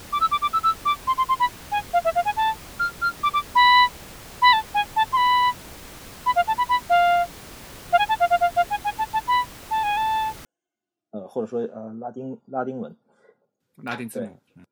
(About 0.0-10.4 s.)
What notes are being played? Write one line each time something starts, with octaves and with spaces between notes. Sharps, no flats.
D6
E6
D6
D6
E6
E6
D6
C6
C6
C6
B5
G#5
F5
E5
F5
G#5
A5
F6
F6
D6
D6
B5
B5
A5
G#5
A5
C6
B5
B5
F5
A5
B5
B5
F5
F5
G#5
A5
F5
F5
F5
F5
G#5
G#5
A5
A5
B5
A5
G#5
A5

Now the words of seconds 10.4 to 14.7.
呃，或者说呃拉丁拉丁文。拉丁字母，